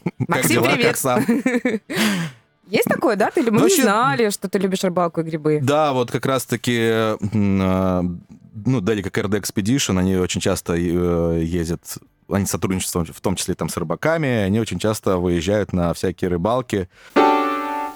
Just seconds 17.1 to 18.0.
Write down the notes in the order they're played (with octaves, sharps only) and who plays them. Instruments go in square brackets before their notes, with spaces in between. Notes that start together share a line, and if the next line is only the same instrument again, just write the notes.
[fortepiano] C#4 D4 F#4 G4 A4